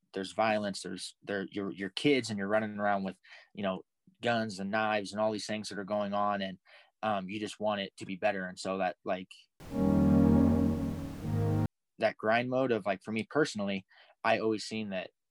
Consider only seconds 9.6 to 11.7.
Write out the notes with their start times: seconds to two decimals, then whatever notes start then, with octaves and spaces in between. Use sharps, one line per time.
9.72 F2 D#3 G3 A#3 C#4
11.20 G#2 D#3 A#3